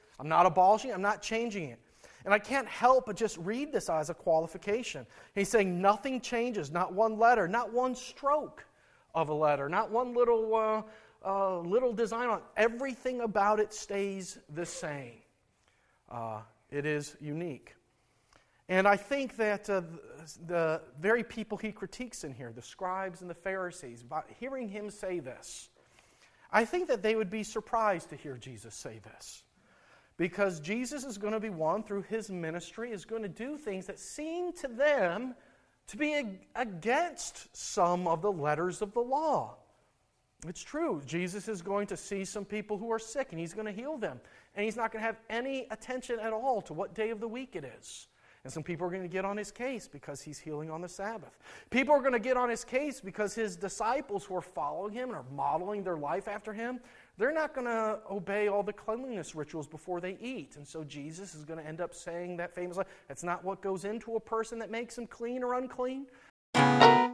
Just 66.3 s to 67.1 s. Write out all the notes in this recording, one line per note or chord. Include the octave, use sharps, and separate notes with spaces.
A2 C#3 B3 G#4
A3 F#4 A#4 B4 A#5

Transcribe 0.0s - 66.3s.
I'm not abolishing it, I'm not changing it. And I can't help but just read this as a qualification. He's saying nothing changes, not one letter, not one stroke of a letter, not one little, uh, uh, little design on it. Everything about it stays the same. Uh, it is unique. And I think that uh, the very people he critiques in here, the scribes and the Pharisees, by hearing him say this, I think that they would be surprised to hear Jesus say this. Because Jesus is going to be one, through his ministry, is going to do things that seem to them to be against some of the letters of the law. It's true. Jesus is going to see some people who are sick and he's going to heal them. And he's not going to have any attention at all to what day of the week it is. And some people are going to get on his case because he's healing on the Sabbath. People are going to get on his case because his disciples who are following him and are modeling their life after him, they're not going to obey all the cleanliness rituals before they eat. And so Jesus is going to end up saying that famous line it's not what goes into a person that makes him clean or unclean,